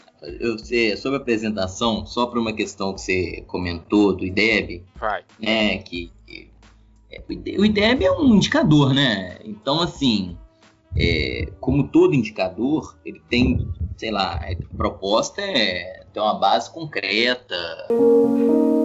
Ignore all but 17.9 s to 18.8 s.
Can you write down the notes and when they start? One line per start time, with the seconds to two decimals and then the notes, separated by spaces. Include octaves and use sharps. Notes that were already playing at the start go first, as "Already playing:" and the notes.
Already playing: A#3
17.99 C#4
18.24 A#3
18.49 D#4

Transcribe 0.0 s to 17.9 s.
eu, sei, sobre a apresentação, só para uma questão que você comentou do IDEB, Vai. né, que é, o IDEB é um indicador, né? Então, assim, é, como todo indicador, ele tem, sei lá, a proposta é ter uma base concreta,